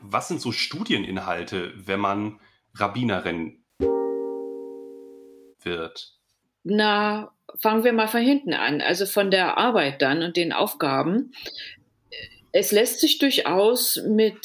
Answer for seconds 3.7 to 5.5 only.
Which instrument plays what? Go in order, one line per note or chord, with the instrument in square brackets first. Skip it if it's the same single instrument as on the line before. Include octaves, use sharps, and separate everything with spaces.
[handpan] C#4 G4 A#4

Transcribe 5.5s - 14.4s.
wird? Na, fangen wir mal von hinten an. Also von der Arbeit dann und den Aufgaben. Es lässt sich durchaus mit